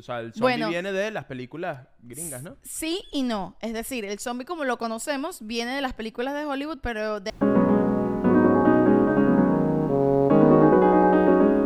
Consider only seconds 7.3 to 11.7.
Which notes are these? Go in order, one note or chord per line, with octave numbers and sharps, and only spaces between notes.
B2 G#3 C#4
F#3 B3
G#3
G#3
G#2 F#3 B3
F#4
B3 D#4
C#4 F#4
D#4 G#4
B2 B3 D#4
G#3 C#4
C#3 D#4
G#3 C#4
F#3 B3
F#3 B3
D#3
C#3
D#3 G#3 C#4
B3 D#4
C#4 F#4
D#4 G#4
F#3 F#4 B4
D#4 G#4
D#4 G#4
D#4 G#4
D#4 G#4
C#4 F#4
G#3 C#4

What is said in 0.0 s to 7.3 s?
sea, el zombie Bueno. viene de las películas gringas, ¿no? Sí y no. Es decir, el zombie como lo conocemos viene de las películas de Hollywood, pero de